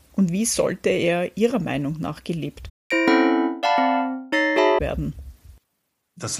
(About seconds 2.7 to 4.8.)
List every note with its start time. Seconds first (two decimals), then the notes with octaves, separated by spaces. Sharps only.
2.90 E4 C5 A#6 D7
3.07 C4 C#4 E4 A4 F#5 B5
3.63 D5 F5 F#5 A5 B5
3.78 C4
4.32 D#4 C#5 A6 A#6 C7
4.56 F#4 G#4 C#5 E5 A5 B5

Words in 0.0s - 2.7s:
und wie sollte er Ihrer Meinung nach gelebt